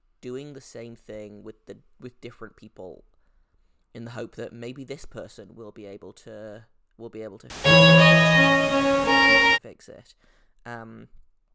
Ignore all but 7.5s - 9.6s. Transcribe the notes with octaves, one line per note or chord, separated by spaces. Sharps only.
E3 C#5
D#5
C#4
C#4 C#5
C#4 A#4